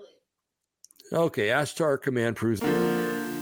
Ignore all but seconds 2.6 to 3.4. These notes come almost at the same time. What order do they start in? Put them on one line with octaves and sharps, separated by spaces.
A#3 D3 F3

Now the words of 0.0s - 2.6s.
Okay. Ashtar command proves